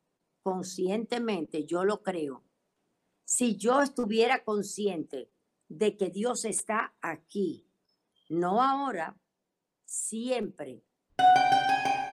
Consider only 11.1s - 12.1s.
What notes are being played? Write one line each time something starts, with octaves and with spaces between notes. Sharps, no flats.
F#5
G5
G5
G#5
G5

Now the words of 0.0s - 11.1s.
conscientemente yo lo creo, si yo estuviera consciente de que Dios está aquí, no ahora, siempre,